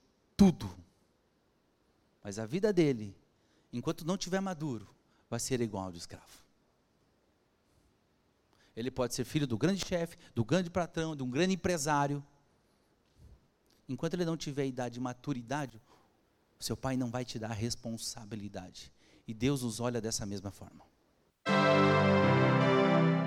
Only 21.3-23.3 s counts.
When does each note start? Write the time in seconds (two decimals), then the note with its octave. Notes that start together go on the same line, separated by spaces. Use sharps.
21.45 G2 D3 G3 C5 E5
21.84 C5
22.22 C3 E3 G3
22.60 D5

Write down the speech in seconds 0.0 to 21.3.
tudo. Mas a vida dele, enquanto não tiver maduro, vai ser igual ao do escravo. Ele pode ser filho do grande chefe, do grande patrão, de um grande empresário. Enquanto ele não tiver idade de maturidade, seu pai não vai te dar a responsabilidade. E Deus nos olha dessa mesma forma.